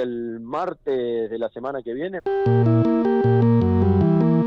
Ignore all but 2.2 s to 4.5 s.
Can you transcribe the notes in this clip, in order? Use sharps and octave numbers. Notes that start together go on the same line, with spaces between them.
G4
A#2
E4
A#3
G4
A#2
A#3
F#2
G3
E3
A#3